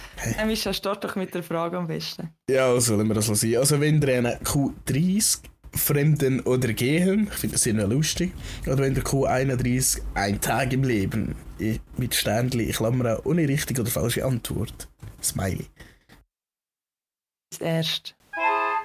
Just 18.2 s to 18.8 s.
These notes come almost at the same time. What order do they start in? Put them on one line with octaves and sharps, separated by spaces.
G#5 E4 C5 A5 G#4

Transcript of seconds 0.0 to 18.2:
Hey. Dann Mischa, start doch mit der Frage am besten. Ja, also lassen wir das so sein. Also wenn ihr eine Q30 Fremden oder Gehen, ich finde das sehr lustig, oder wenn der Q31 ein Tag im Leben mit Sternli, ich Klammer an, ohne richtige oder falsche Antwort. Smiley. Das erste.